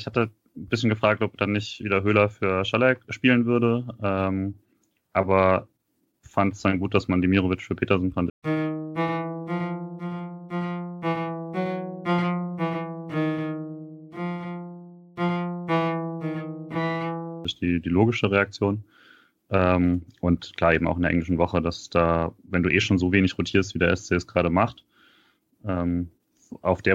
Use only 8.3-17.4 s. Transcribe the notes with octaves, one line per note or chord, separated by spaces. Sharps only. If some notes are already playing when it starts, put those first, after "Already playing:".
D#3
E3
F3
F3
F3
E3
F#3
F3
E3
D#3
F3
F3
E3
D#3
E3